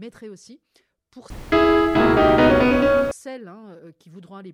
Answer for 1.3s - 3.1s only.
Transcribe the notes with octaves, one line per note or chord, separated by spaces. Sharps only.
E4 G#4
C#2 B2 A#3 E4 G#4
D#4 G4
B3 D#4
C#4
B3
C#4
C#4